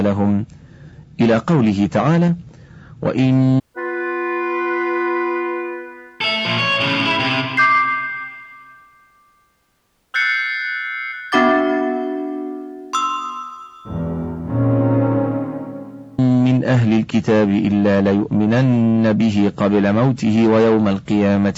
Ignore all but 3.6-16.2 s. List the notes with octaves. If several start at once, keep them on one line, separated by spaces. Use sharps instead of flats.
B3 F4 B4
A4 E5
A#2 F3
C#5
A2 C#3
E4
C3
D6 G6 C7
E6 F#6 G6 A6 C7 C#7
B3 D4 F#4 F#5 D6 A6
C6 D#6 E6
G#1 E2
A#2 D#3 G#3 C4 C#4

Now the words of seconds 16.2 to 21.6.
من أهل الكتاب إلا ليؤمنن به قبل موته ويوم القيامة